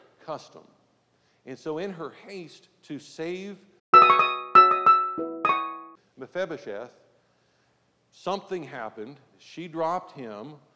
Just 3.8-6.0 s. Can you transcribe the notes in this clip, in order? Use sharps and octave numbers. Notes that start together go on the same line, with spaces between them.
F#4 B4 E6
D#6
C#6
D#6
F#4 C#5 E6
D#6
E6
E4 B4
D#6
C#6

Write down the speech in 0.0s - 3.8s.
custom. And so, in her haste to save